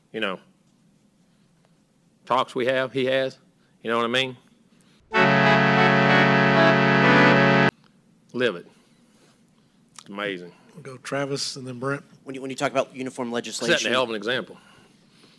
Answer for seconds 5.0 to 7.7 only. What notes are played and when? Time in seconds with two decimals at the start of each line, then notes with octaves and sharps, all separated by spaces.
5.13 C#3 F#3 A3 F#4 A4
5.45 E4 G#4
5.76 F#4 A4
6.08 D4 F#4
6.55 C#4 E4
7.03 B3 D4